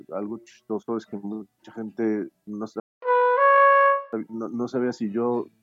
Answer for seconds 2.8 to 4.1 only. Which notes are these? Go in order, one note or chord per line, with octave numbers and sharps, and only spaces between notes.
B4
C#5